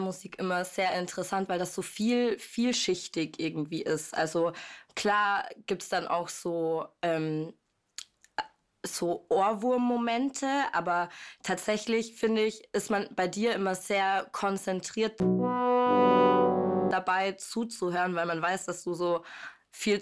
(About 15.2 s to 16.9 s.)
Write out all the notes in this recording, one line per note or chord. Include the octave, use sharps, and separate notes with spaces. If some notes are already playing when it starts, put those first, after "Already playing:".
Already playing: B1 B2 F#3
B3
G1 G2 F#3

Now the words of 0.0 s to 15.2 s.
Musik immer sehr interessant, weil das so viel, vielschichtig irgendwie ist. Also klar gibt's dann auch so, ähm, so Ohrwurm-Momente, aber tatsächlich finde ich, ist man bei dir immer sehr konzentriert